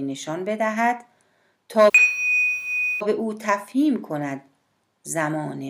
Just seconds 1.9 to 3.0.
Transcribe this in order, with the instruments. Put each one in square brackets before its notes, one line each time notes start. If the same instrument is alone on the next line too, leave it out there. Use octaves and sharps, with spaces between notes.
[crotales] D#7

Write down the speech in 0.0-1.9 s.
نشان بدهد تا